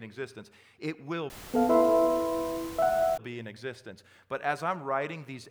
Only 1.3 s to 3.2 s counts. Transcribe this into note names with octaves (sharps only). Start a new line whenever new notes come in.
B3 A4 F5
E4 B4 E5 B5 C6
E5 F#5